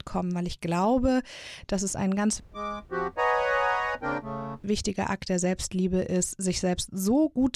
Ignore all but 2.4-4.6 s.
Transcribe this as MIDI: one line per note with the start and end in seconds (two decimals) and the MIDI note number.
2.54 2.79 56
2.54 2.79 86
2.92 3.07 53
2.92 3.07 60
2.92 3.07 66
2.92 3.07 67
3.18 3.94 71
3.18 3.94 73
3.18 3.94 75
3.18 3.94 78
3.18 3.94 80
3.18 3.94 82
4.02 4.18 49
4.02 4.18 58
4.02 4.18 60
4.02 4.18 62
4.02 4.18 70
4.02 4.18 79
4.22 4.54 49
4.22 4.54 57